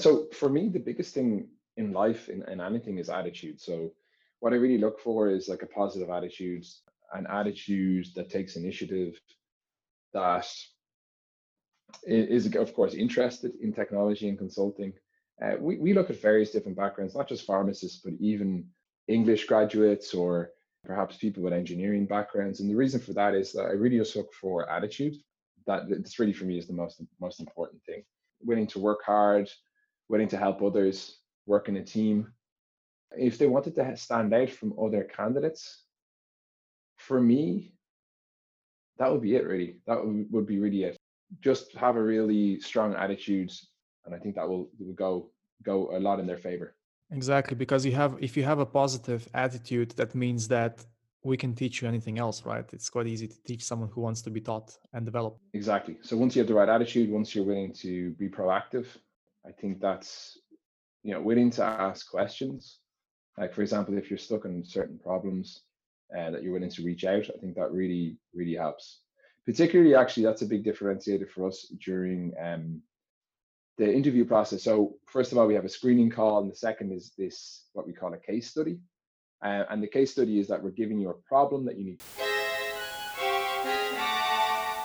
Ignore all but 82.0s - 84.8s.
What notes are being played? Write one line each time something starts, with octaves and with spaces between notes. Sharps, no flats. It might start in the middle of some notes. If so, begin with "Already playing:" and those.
G#4 C5 E5 E6 A#6
G#5 F#6
G4 C5 F5 C#6 E6
C4 G#4 D#5 F6 B6
A3 F#5 A5 D6 A#6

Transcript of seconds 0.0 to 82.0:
So for me, the biggest thing in life in, in anything is attitude. So what I really look for is like a positive attitude, an attitude that takes initiative, that is of course interested in technology and consulting. Uh, we, we look at various different backgrounds, not just pharmacists, but even English graduates or perhaps people with engineering backgrounds. And the reason for that is that I really just look for attitude. That that's really for me is the most most important thing. Willing to work hard, willing to help others, work in a team. If they wanted to stand out from other candidates, for me, that would be it really. That would, would be really it just have a really strong attitude, and I think that will, will go go a lot in their favor. Exactly, because you have if you have a positive attitude, that means that we can teach you anything else, right? It's quite easy to teach someone who wants to be taught and develop. Exactly. So once you have the right attitude, once you're willing to be proactive, I think that's you know willing to ask questions. Like for example, if you're stuck in certain problems, uh, that you're willing to reach out, I think that really really helps particularly actually that's a big differentiator for us during um, the interview process. So first of all, we have a screening call, and the second is this what we call a case study. Uh, and the case study is that we're giving you a problem that you need